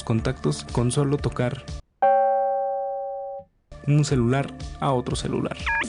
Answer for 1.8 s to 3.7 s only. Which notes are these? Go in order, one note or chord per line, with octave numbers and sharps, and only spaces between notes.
C#5 G5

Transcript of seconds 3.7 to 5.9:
un celular a otro celular.